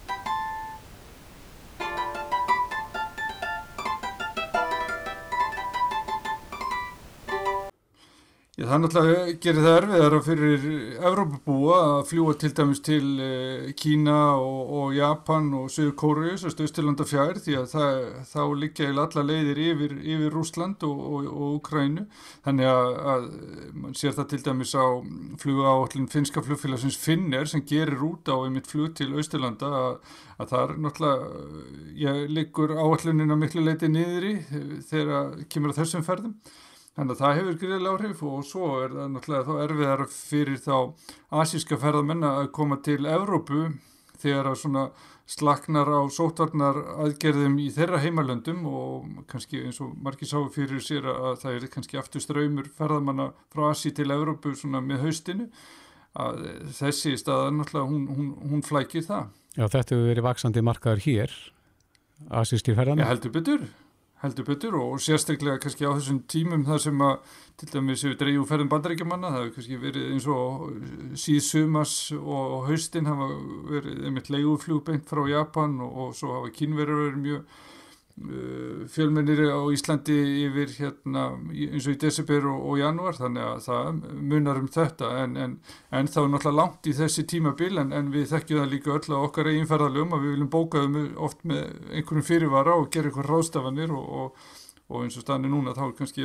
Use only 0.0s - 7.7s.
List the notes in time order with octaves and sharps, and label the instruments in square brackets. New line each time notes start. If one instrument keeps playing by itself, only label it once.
[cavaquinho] G5 B5
A5 C6
F4 A4 D5 A5 C6
G5 B5
F5 A5
G5 B5
B5 D6
A5 C6
F5 A5
A5
G5
F5 A5
D6
A5 C6
G5 B5
F5 A5
E5 G5
E4 B4 D5 F5 A5
G5 B5
E5
F5
E5 G5
B5
A5 C6
A5
G5 B5
G5 B5
A5 C6
A5 C6
A5 C6
D6
C6
B5 D6
D5 A5 C6
G4
B5 D6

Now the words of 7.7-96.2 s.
Já, það náttúrulega gerir það erfiðara fyrir Evrópabúa að fljúa til dæmis til eh, Kína og, og Japan og Suður Kórius og Stöðstilanda fjær því að það, þá liggja í alla leiðir yfir, yfir Rúsland og, og, og Ukrænu þannig að, að mann sér það til dæmis á fluga á allin finska flugfélagsins Finner sem gerir út á einmitt flug til Östilanda að, að það er náttúrulega, ég liggur áallunin að miklu leiti niður í þegar kemur að þessum ferðum Þannig að það hefur greiðilega áhrif og svo er það náttúrulega þá erfiðar fyrir þá asíska ferðamenn að koma til Evrópu þegar að svona slaknar á sótvarnar aðgerðum í þeirra heimalöndum og kannski eins og margir sáu fyrir sér að það er kannski aftur ströymur ferðamanna frá Asi til Evrópu svona með haustinu að þessi staða náttúrulega hún, hún, hún flækir það. Já þetta hefur verið vaksandi markaður hér, asískir ferðamann. Ég heldur betur heldur betur og sérstaklega kannski á þessum tímum þar sem að til dæmis við dreyjum ferðum bandaríkjamanna það hefur kannski verið eins og síðsumas og haustin hafa verið einmitt leiguflugbeint frá Japan og, og svo hafa kínverður verið mjög fjölmennir á Íslandi yfir hérna eins og í desember og, og januar þannig að það munar um þetta en, en, en þá er náttúrulega langt í þessi tímabil en, en við þekkjum það líka öll á okkar eiginferðalögum að við viljum bókaðum oft með einhverjum fyrirvara og gera einhver ráðstafanir og, og og eins og stanni núna þá kannski